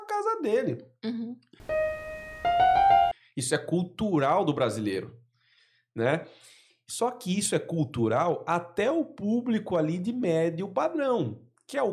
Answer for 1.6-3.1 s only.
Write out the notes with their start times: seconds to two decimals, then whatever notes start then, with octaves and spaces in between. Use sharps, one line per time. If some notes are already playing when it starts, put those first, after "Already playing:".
1.69 D#5
2.45 F5
2.60 F#5
2.75 G5
2.90 F5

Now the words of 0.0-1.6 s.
casa dele. Uhum.